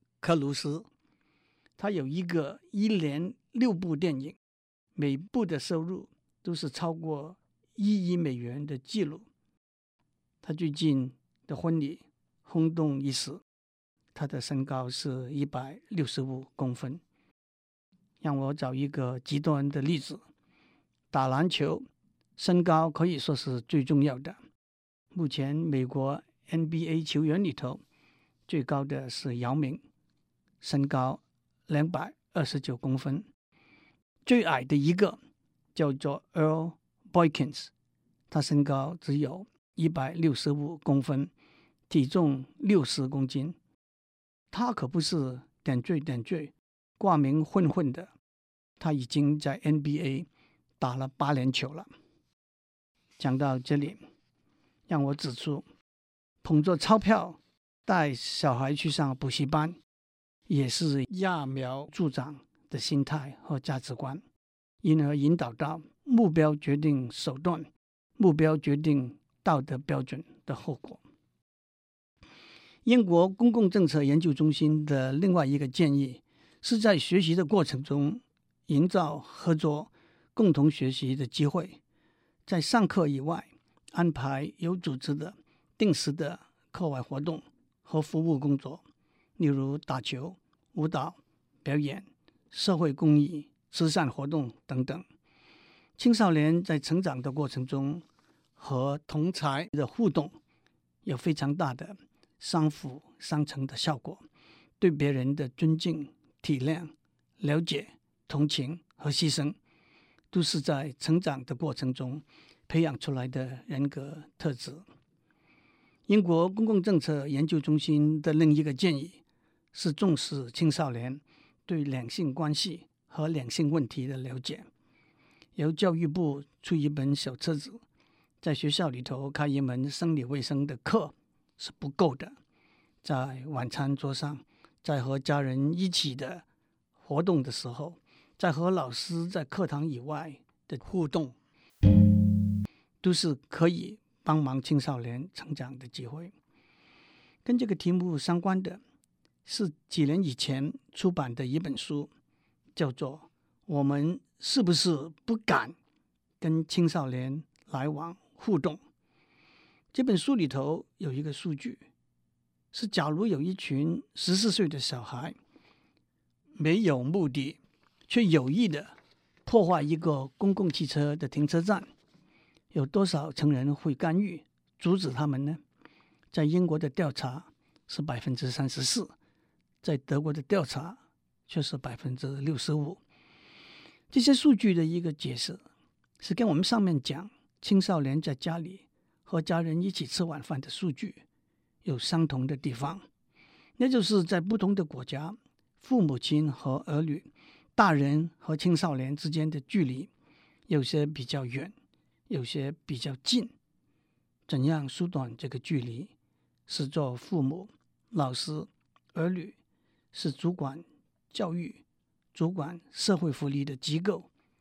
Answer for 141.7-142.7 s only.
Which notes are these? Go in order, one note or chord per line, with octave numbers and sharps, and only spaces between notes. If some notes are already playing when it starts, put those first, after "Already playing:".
G2 F3 G#3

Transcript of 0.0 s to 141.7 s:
克鲁斯他有一个一连六部电影，每部的收入都是超过一亿美元的记录。他最近的婚礼轰动一时，他的身高是一百六十五公分。让我找一个极端的例子：打篮球，身高可以说是最重要的。目前美国 NBA 球员里头 最高的是姚明，身高两百二十九公分。最矮的一个 叫做 Earl Boykins，他身高只有一百六十五公分，体重六十公斤。他可不是点缀点缀。挂名混混的，他已经在 NBA 打了八年球了。讲到这里，让我指出，捧着钞票带小孩去上补习班，也是揠苗助长的心态和价值观，因而引导到目标决定手段，目标决定道德标准的后果。英国公共政策研究中心的另外一个建议。是在学习的过程中营造合作、共同学习的机会，在上课以外安排有组织的、定时的课外活动和服务工作，例如打球、舞蹈、表演、社会公益、慈善活动等等。青少年在成长的过程中和同才的互动有非常大的相辅相成的效果，对别人的尊敬。体谅、了解、同情和牺牲，都是在成长的过程中培养出来的人格特质。英国公共政策研究中心的另一个建议是重视青少年对两性关系和两性问题的了解。由教育部出一本小册子，在学校里头开一门生理卫生的课是不够的，在晚餐桌上。在和家人一起的活动的时候，在和老师在课堂以外的互动，